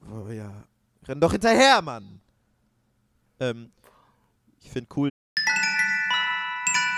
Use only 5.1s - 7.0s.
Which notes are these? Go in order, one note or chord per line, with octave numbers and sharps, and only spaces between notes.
A6
A5 F#6 B6
E7
A6 D7
B6
B5 E6
E7
B5 F#6 A6 D7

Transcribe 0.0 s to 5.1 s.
Oh, ja. Renn doch hinterher, Mann! Ähm, ich finde cool,